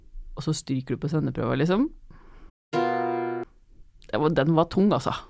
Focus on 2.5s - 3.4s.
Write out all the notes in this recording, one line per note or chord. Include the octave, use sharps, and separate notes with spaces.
B2 B3 F4 A#4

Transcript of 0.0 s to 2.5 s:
og så stryker du på sendeprøva, liksom.